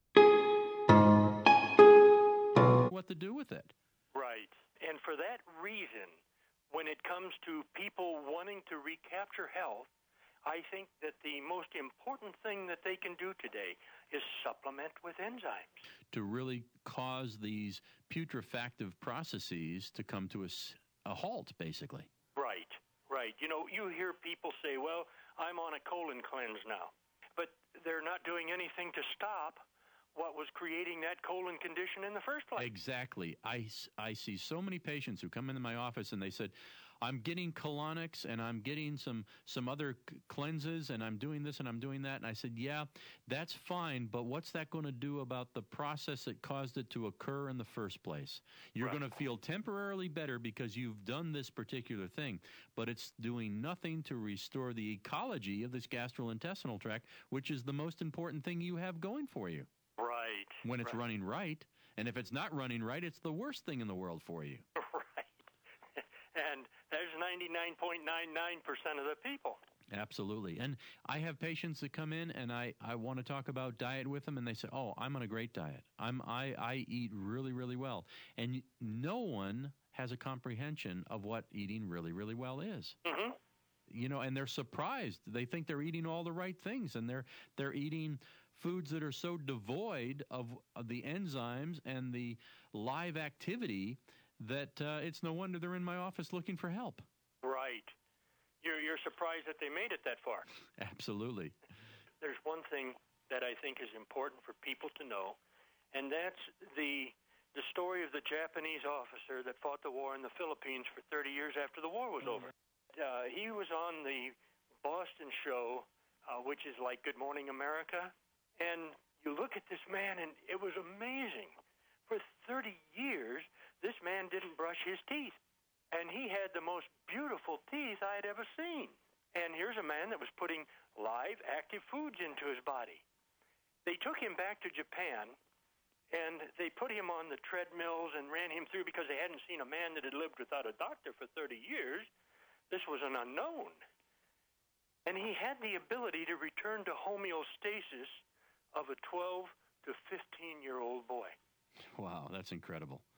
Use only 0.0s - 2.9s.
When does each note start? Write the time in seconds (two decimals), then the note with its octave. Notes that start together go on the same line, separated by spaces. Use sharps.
0.17 G#4
0.89 G#2
1.46 G#5
1.79 G#4
2.56 B1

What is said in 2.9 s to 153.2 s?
what to do with it. Right. And for that reason, when it comes to people wanting to recapture health, I think that the most important thing that they can do today is supplement with enzymes. To really cause these putrefactive processes to come to a, a halt, basically. Right, right. You know, you hear people say, well, I'm on a colon cleanse now. But they're not doing anything to stop what was creating that colon condition in the first place. Exactly. I, I see so many patients who come into my office and they said, I'm getting colonics and I'm getting some, some other cleanses and I'm doing this and I'm doing that. And I said, yeah, that's fine, but what's that going to do about the process that caused it to occur in the first place? You're right. going to feel temporarily better because you've done this particular thing, but it's doing nothing to restore the ecology of this gastrointestinal tract, which is the most important thing you have going for you. Right. When it's right. running right. And if it's not running right, it's the worst thing in the world for you. Right. And there's 99.99% of the people. Absolutely. And I have patients that come in and I, I want to talk about diet with them and they say, "Oh, I'm on a great diet. I'm I I eat really really well." And no one has a comprehension of what eating really really well is. Mm-hmm you know and they're surprised they think they're eating all the right things and they're they're eating foods that are so devoid of, of the enzymes and the live activity that uh, it's no wonder they're in my office looking for help. Right. You're, you're surprised that they made it that far. Absolutely. There's one thing that I think is important for people to know, and that's the the story of the Japanese officer that fought the war in the Philippines for 30 years after the war was over. Uh, he was on the Boston show, uh, which is like Good Morning America, and you look at this man, and it was amazing. For 30 years, this man didn't brush his teeth. And he had the most beautiful teeth I had ever seen. And here's a man that was putting live, active foods into his body. They took him back to Japan, and they put him on the treadmills and ran him through because they hadn't seen a man that had lived without a doctor for 30 years. This was an unknown. And he had the ability to return to homeostasis of a 12 to 15 year old boy. Wow, that's incredible.